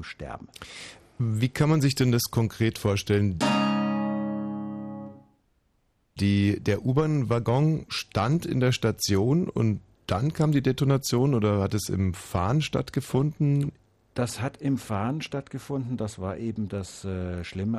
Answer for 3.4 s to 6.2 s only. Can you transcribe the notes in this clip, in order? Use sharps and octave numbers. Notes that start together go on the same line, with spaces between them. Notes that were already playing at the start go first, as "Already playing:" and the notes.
G#2 C#3 C#4 D#5 A#5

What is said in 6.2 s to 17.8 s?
Die, der U-Bahn-Waggon stand in der Station und dann kam die Detonation oder hat es im Fahren stattgefunden? Das hat im Fahren stattgefunden. Das war eben das äh, Schlimme.